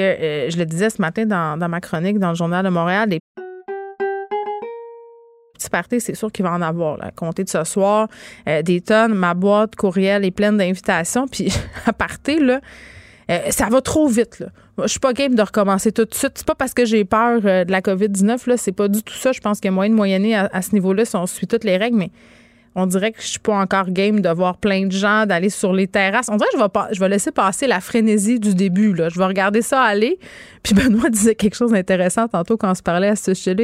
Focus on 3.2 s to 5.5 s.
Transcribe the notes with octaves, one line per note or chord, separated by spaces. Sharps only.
F#4
G4
G4
G#4
G#4
A#4